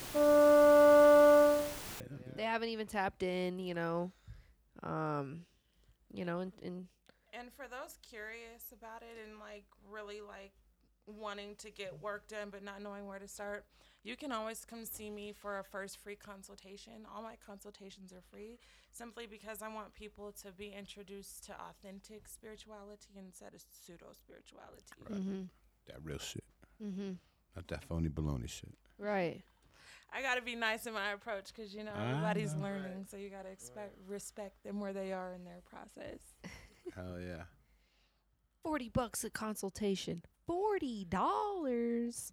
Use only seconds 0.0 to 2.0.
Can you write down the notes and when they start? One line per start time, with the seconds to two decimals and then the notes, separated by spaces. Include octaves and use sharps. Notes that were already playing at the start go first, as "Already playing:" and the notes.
0.16 D4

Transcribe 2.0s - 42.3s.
even, yeah. They haven't even tapped in. You know, um, you know, and, and And for those curious about it and like really like wanting to get work done but not knowing where to start, you can always come see me for a first free consultation. All my consultations are free simply because I want people to be introduced to authentic spirituality instead of pseudo spirituality. mm-hmm, That real shit. mm-hmm, Not that phony baloney shit. right. I got to be nice in my approach because you know everybody's know. learning, so you got to expect respect them where they are in their process. Hell yeah. Forty bucks a consultation. Forty dollars.